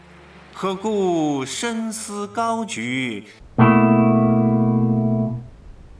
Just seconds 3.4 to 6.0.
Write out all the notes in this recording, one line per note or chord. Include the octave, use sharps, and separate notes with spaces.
B2 A3 A#3 E4